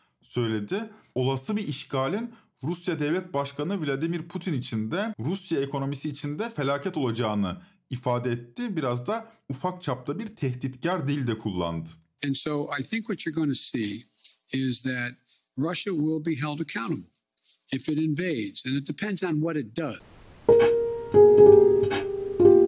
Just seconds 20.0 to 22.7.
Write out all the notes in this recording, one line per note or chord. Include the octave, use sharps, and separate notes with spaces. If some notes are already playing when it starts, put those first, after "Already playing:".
A#4
G#4
G#4
G4
F4
G4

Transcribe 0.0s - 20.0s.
söyledi. Olası bir işgalin Rusya Devlet Başkanı Vladimir Putin için de Rusya ekonomisi için de felaket olacağını ifade etti. Biraz da ufak çapta bir tehditkar dil de kullandı. And so I think what you're going to see is that Russia will be held accountable if it invades. And it depends on what it does.